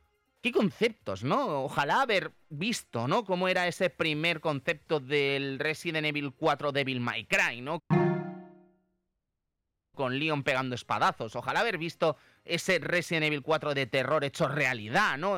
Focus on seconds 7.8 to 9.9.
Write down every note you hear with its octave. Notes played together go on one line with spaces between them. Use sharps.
D#3 F#3 F4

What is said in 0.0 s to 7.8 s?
qué conceptos, ¿no? Ojalá haber visto, ¿no? Cómo era ese primer concepto del Resident Evil 4 Devil May Cry, ¿no?